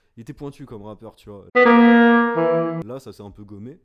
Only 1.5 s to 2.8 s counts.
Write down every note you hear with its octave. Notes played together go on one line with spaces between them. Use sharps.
B3
A#3
E3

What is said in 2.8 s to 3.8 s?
Là, ça s'est un peu gommé.